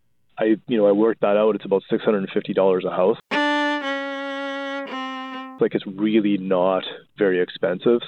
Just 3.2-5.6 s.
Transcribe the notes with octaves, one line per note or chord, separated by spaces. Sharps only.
D4
C#4
C4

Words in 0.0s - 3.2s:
I you know I worked that out. It's about six hundred and fifty dollars a house.